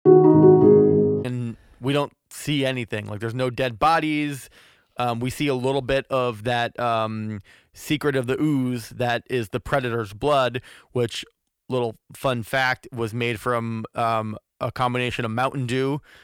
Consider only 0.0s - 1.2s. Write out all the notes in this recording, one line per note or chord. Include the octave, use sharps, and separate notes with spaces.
D#3 F#4
D#4
G#1
F#4
G#1 G#4
G#2